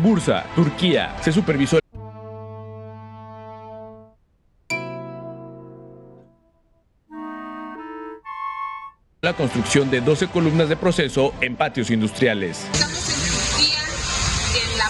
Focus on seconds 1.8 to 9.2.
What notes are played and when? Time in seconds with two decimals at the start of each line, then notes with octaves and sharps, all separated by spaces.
1.95 G#2 A3
4.70 C3 F#3 A#3 E4 D7
7.09 A3 B3 D#4
7.77 D#4 E4 A4
8.26 A5 C6 C#6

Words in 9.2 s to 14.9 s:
la construcción de 12 columnas de proceso en patios industriales. Estamos en Turquía, en la